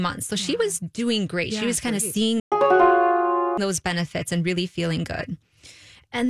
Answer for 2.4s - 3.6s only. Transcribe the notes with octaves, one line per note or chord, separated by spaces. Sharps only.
G#4
C#5
F#4
F4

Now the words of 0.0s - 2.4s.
months. So she was doing great. she was kind of seeing